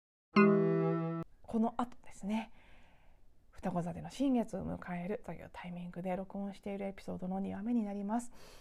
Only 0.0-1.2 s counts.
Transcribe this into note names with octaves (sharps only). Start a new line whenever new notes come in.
E3 G#3 G4